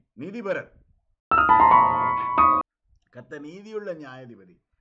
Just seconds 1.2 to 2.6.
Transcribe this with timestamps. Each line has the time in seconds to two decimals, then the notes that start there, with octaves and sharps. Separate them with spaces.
1.31 E6
1.38 D#6 F6
1.49 A5 B5
1.60 A#5 C6
1.71 B5 C#6
2.38 C#6 D#6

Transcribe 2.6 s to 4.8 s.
கர்த்த நீதியுள்ள நியாயாதிபதி.